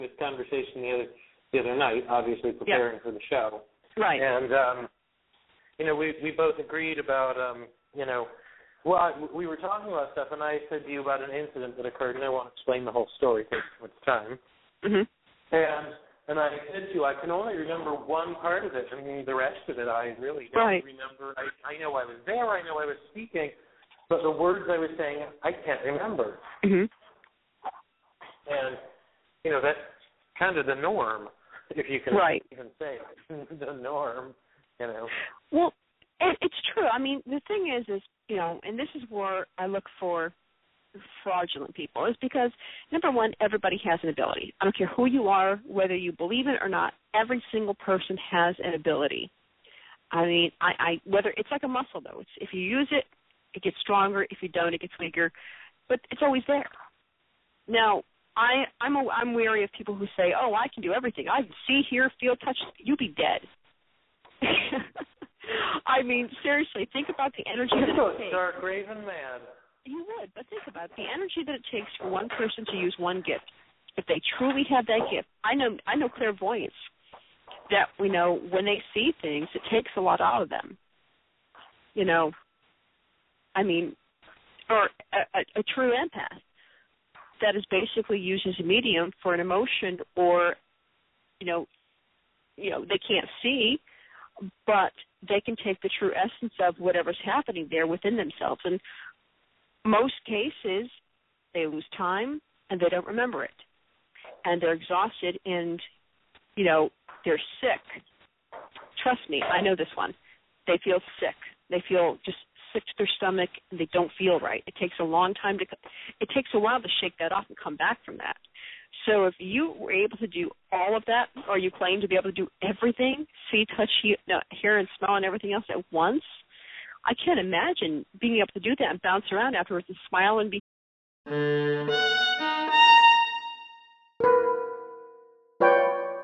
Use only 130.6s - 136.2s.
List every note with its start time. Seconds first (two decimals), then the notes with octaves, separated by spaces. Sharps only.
131.28 D3
131.90 F#5
132.39 D#4
132.70 A#5
134.20 A#4 B4
135.60 F4 B4 C#5 D5 G5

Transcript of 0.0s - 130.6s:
this conversation the other the other night, obviously preparing for the show, Right. and um, you know, we we both agreed about um, you know, well, I, we were talking about stuff, and I said to you about an incident that occurred, and I won't explain the whole story because it's time. Mhm. And and I said to you, I can only remember one part of it. I mean, the rest of it, I really don't Right. remember. I, I know I was there. I know I was speaking, but the words I was saying, I can't remember. Mhm. And you know, that's kind of the norm, if you can Right. even say the norm. You know. Well, it, it's true. I mean, the thing is, is you know, and this is where I look for fraudulent people, is because number one, everybody has an ability. I don't care who you are, whether you believe it or not. Every single person has an ability. I mean, I, I whether it's like a muscle though. It's if you use it, it gets stronger. If you don't, it gets weaker. But it's always there. Now, I I'm a, I'm wary of people who say, "Oh, I can do everything. I can see, hear, feel, touch." You'll be dead. I mean, seriously, think about the energy that it takes. Dark Raven man. You would, but think about it. the energy that it takes for one person to use one gift. If they truly have that gift, I know I know clairvoyants that we know when they see things, it takes a lot out of them. You know, I mean, or a, a, a true empath that is basically used as a medium for an emotion, or you know, you know they can't see, but they can take the true essence of whatever's happening there within themselves. And most cases, they lose time and they don't remember it, and they're exhausted and you know they're sick. Trust me, I know this one. They feel sick. They feel just sick to their stomach. And they don't feel right. It takes a long time to. It takes a while to shake that off and come back from that. So if you were able to do all of that, or you claim to be able to do everything, see, touch, hear, and smell and everything else at once, I can't imagine being able to do that and bounce around afterwards and smile and be